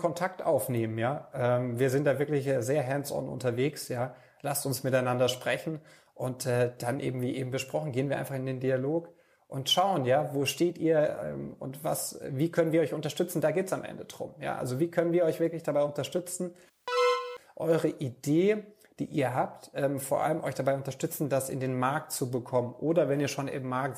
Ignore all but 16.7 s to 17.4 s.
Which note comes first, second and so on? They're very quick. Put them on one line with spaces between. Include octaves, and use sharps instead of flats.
B4 E6 C6